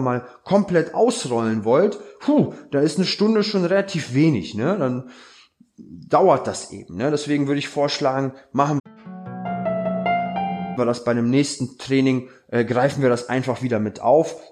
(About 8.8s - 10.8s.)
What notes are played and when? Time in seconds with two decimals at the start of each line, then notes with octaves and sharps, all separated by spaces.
8.85 A3
9.05 F#3
9.26 B2
9.45 C2 F5
9.65 A3 E5
9.85 F#3 E5
10.06 B3 F5
10.25 G#3
10.36 G5
10.46 F3